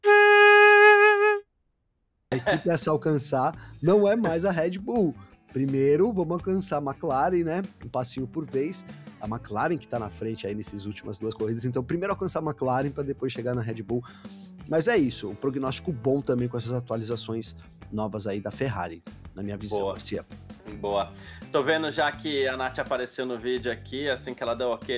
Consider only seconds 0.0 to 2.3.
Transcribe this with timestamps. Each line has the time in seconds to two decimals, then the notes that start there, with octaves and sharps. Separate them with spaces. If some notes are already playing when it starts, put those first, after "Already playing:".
0.05 G#4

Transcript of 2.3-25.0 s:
a equipe a se alcançar não é mais a Red Bull. Primeiro, vamos alcançar a McLaren, né? Um passinho por vez. A McLaren que tá na frente aí nessas últimas duas corridas. Então, primeiro alcançar a McLaren para depois chegar na Red Bull. Mas é isso, um prognóstico bom também com essas atualizações novas aí da Ferrari, na minha visão, Boa. Garcia. Boa. Tô vendo já que a Nath apareceu no vídeo aqui, assim que ela deu ok,